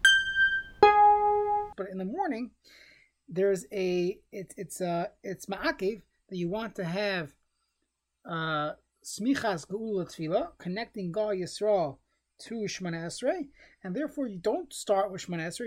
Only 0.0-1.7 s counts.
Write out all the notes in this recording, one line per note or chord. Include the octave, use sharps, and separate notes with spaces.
G6
G#4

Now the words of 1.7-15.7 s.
But in the morning, there's a it, it's uh it's ma'akev that you want to have uh smichas geula tefillah connecting Gal Yisrael to Shemon Esrei, and therefore you don't start with Shemon Esrei.